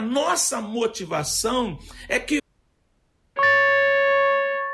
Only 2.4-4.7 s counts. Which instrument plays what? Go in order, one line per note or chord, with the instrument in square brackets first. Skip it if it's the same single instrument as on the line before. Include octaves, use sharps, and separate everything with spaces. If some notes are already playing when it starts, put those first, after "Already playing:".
[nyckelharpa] C#5 [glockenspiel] C#6 A6